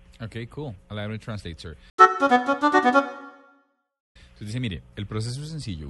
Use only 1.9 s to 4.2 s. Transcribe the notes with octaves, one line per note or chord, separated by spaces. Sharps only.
F#4 A4
C#4
B3
C#4
D4
D4 F#4
B3
C#4